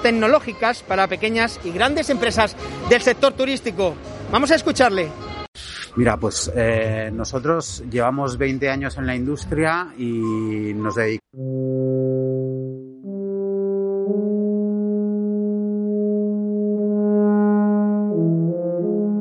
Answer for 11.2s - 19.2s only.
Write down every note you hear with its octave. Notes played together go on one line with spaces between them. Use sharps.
C3
G3
G#3
G#3
E3
F3
G#3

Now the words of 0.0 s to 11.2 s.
tecnológicas para pequeñas y grandes empresas del sector turístico. Vamos a escucharle. Mira, pues eh, nosotros llevamos 20 años en la industria y nos